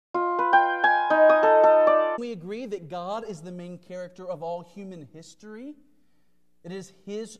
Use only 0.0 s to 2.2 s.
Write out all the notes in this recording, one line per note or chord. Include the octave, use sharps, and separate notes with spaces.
F4
B4
G5
G#5
D#4
D#6
A4
A4
D5